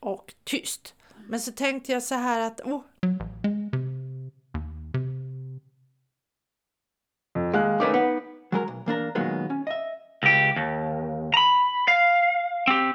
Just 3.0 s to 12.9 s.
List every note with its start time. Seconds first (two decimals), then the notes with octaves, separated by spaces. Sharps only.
3.03 F#3
3.20 A1
3.44 G#3
3.73 C3
4.54 D#2
4.94 C3
7.35 F2
7.53 D#2 G#3 F5 F#6
7.80 D#3 A3 C#4 D#4 B4 D6
7.94 B3
8.52 F#3 G#3 A#4
8.68 B1
8.86 E2 A#3 D4 A#4
9.15 A#2 D#3 F#3 G#3 A#3 B3
9.50 C#4
9.67 D#5 E5
10.23 C#2 G4
10.56 D#2
11.34 A#5 B5
11.88 F5
12.67 C4 G4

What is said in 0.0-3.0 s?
och tyst. Men så tänkte jag så här att åh,